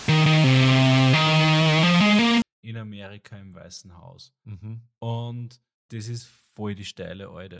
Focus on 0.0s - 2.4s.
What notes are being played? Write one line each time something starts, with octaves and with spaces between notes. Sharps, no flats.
D#3
D#3
C3
D#3
F3
G#3
A#3